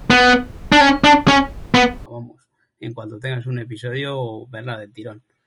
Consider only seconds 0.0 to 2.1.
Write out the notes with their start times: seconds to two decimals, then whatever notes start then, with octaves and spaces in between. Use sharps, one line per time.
0.10 B3
0.72 D4
0.81 C#4
1.04 D4
1.28 C#4
1.75 B3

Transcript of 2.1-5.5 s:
vamos, en cuanto tengas un episodio, verla de tirón.